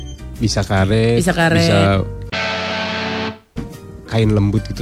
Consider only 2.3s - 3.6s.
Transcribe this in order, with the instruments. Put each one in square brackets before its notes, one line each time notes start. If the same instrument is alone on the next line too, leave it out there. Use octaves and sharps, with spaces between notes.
[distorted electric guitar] F#2 A3